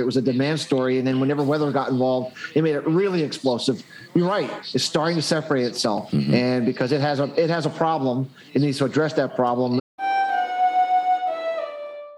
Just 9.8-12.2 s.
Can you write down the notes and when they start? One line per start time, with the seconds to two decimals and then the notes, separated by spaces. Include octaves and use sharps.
10.00 G5
10.32 F#5
11.28 E5
11.59 D5